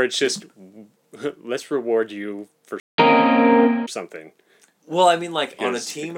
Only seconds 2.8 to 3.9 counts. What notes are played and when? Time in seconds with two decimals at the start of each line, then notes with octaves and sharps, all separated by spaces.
2.99 A#3 C4 C#4 A#4 D#5 A#5